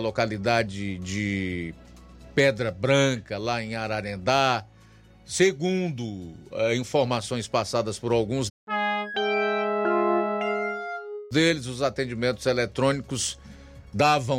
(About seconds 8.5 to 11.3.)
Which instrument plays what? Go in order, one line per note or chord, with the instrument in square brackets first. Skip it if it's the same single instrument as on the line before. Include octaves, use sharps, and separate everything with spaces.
[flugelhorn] G#3 [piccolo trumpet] G#4 [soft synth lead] G#6
[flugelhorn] G#3 [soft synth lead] G#4 [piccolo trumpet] E5 [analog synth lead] G5
[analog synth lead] F4
F5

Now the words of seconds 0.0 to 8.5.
localidade de Pedra Branca, lá em Ararendá, Segundo eh, informações passadas por alguns